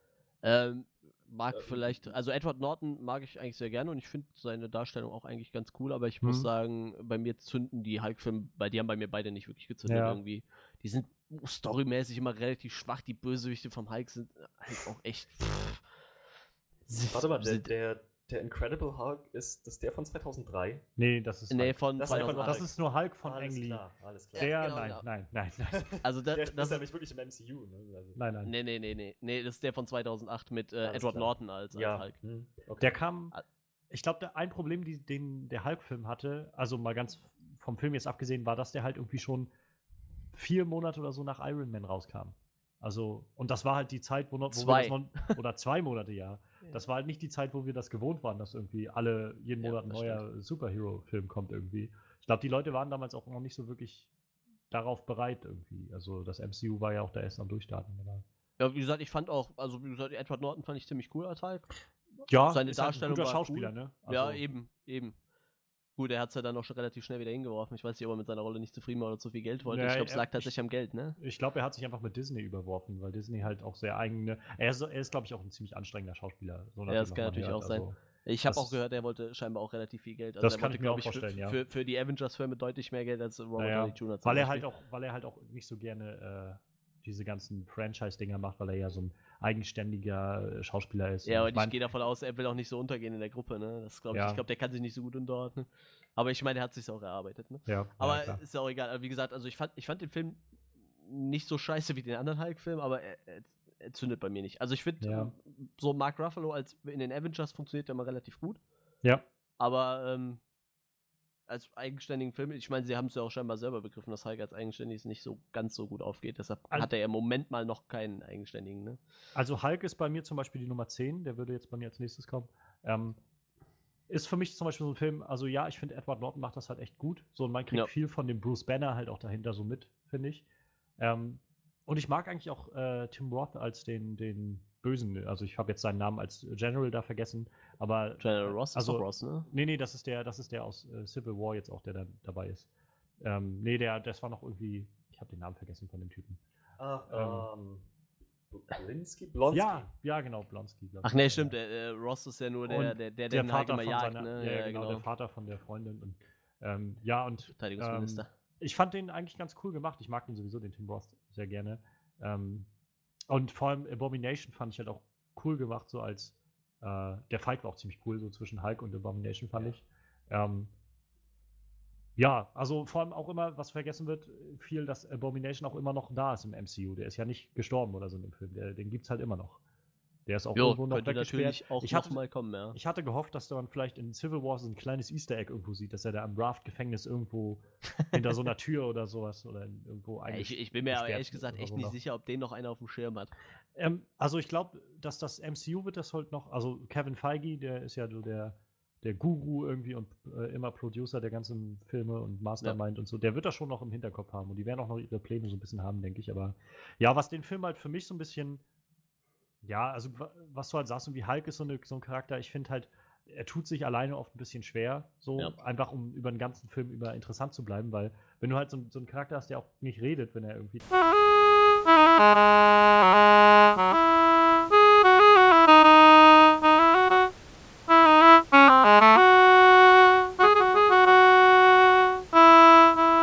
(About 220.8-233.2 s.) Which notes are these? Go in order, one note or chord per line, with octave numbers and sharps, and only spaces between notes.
F#4
E4
G#4
E4
D#4
E4
G#3
G#3
F#3
G#3
F#3
E4
G#4
F#4
G#4
F#4
E4
D#4
D#4
D#4
E4
F#4
F#4
E4
D#4
E4
C#4
C4
G#3
A3
F#4
F#4
G#4
G#4
F#4
G#4
F#4
F#4
E4
E4